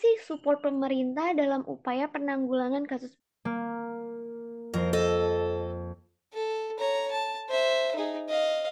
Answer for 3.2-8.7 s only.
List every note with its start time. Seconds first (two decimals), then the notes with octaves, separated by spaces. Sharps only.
3.45 A#3
4.74 F2 A#4 C5
4.93 A4 D#5
6.34 A4
6.79 C#5 A#5
7.12 A5
7.49 C5 E5
7.96 D#4 G#4
8.29 D#5 F5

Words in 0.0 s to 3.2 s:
sih support pemerintah dalam upaya penanggulangan kasus